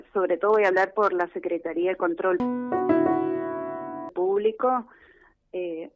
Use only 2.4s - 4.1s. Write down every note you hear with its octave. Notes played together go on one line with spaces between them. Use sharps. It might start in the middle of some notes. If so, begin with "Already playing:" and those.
Already playing: B3
F#4
E4
F#4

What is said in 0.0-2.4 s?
sobre todo voy a hablar por la Secretaría de Control